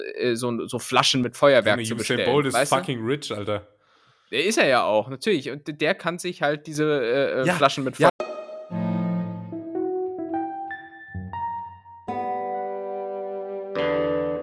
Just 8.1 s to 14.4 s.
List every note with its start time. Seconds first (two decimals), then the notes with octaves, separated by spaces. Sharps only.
8.20 D#5
8.71 A2 F3 D#4
9.52 E4
9.75 F#4
10.19 E4
10.34 G5
10.71 A6
11.15 F#2
11.33 A#5
12.08 G3 B3
12.54 F#5
13.75 E2 D3 D4 B4 D5